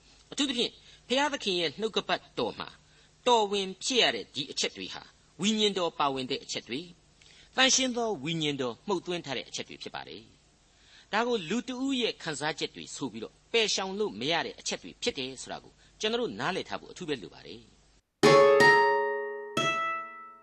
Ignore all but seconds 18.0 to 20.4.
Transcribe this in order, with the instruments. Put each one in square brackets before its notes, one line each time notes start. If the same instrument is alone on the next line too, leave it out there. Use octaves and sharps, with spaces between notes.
[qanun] G#4 A4 C#5
A#5
E5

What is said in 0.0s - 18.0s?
အထူးသဖြင့်ဘုရားသခင်ရဲ့နှုတ်ကပတ်တော်မှာတော်ဝင်ဖြစ်ရတဲ့ဒီအချက်တွေဟာဝိညာဉ်တော်ပါဝင်တဲ့အချက်တွေတန်ရှင်းသောဝိညာဉ်တော်မှုတ်သွင်းထားတဲ့အချက်တွေဖြစ်ပါတယ်ဒါကိုလူတဦးရဲ့ခံစားချက်တွေဆိုပြီးတော့ပယ်ရှောင်လို့မရတဲ့အချက်တွေဖြစ်တယ်ဆိုတာကိုကျွန်တော်တို့နားလည်ထားဖို့အထူးပဲလိုပါတယ်